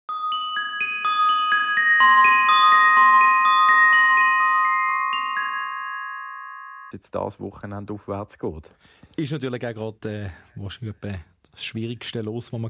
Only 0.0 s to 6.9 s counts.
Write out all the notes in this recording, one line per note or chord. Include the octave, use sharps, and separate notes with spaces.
D#6
F#7
G#6
D#7
D#6
F#7
G#6
A#6
C6
D#7
D#6
A#6
C6
D#7
D#6
A#6
C6
D#7
D#6
C7
C#6
F7
G#6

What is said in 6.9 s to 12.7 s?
jetzt das Wochenende aufwärts geht. Ist natürlich auch gerade äh, wahrscheinlich das schwierigste Los, das man